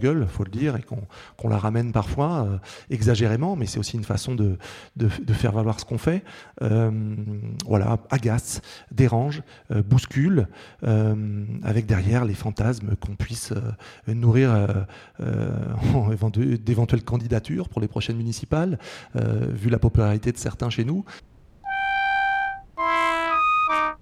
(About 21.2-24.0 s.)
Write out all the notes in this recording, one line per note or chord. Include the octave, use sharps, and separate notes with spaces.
G5
E4 C6
D#6
D#4 D6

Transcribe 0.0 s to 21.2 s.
gueule, faut le dire, et qu'on qu la ramène parfois euh, exagérément, mais c'est aussi une façon de, faire valoir ce qu'on fait. Euh, voilà, agace, dérange, euh, bouscule, avec derrière les fantasmes qu'on puisse nourrir d'éventuelles candidatures pour les prochaines municipales, vu la popularité de certains chez nous.